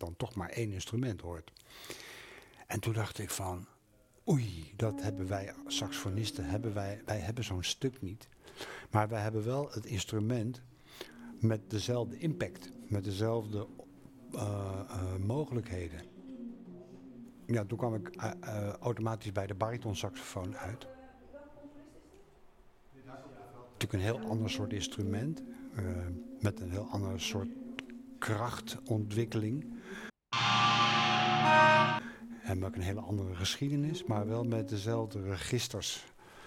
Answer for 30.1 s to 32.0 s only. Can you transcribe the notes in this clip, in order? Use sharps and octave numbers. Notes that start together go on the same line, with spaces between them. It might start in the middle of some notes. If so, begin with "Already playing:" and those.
D2 A#2
D#4 D#6